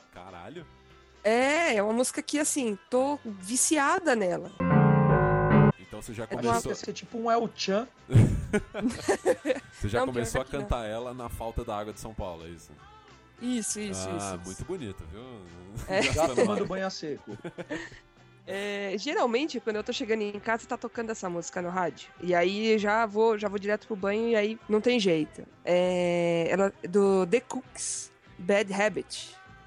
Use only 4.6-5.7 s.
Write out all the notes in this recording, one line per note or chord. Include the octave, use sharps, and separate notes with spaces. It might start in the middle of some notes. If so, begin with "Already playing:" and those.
Already playing: F2 C5
D3 G#3
G#1
D3 G#3